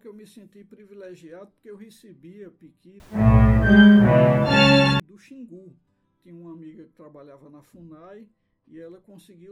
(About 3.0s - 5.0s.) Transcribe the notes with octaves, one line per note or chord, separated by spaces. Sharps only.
B1 A2
G3 G#3 G6
C#2 B2 E3
C#2 F#3 C#4 A5 F6 A6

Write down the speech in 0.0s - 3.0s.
que eu me senti privilegiado porque eu recebia piqui